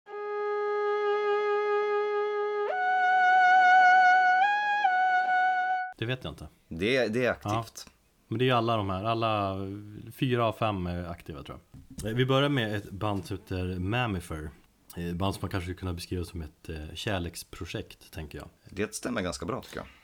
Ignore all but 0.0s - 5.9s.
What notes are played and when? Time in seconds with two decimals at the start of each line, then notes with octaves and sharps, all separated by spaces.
0.12 G#4
2.70 F#5
4.42 G#5
4.84 F#5
5.28 F#5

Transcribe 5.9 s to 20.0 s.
Det vet jag inte Det, det är aktivt. Men det är alla de här, alla fyra av fem är aktiva tror jag Eh, Vi börjar med ett band som heter Mammifer band som man kanske skulle kunna beskriva som ett eh, kärleksprojekt tänker jag Det stämmer ganska bra tycker jag.